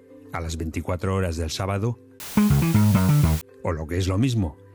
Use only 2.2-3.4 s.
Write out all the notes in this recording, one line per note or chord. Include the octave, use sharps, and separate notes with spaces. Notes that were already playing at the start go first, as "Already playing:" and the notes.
G#3
C#2
E3
G#2
F#2
D3
D#2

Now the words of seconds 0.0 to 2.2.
A las 24 horas del sábado,